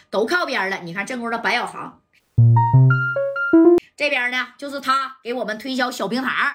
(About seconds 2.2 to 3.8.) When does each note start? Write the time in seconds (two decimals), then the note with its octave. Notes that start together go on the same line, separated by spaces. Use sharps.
2.38 A#2
2.56 A#5
2.73 C3
2.90 F6
3.16 C#5
3.36 F6
3.53 E4
3.65 F4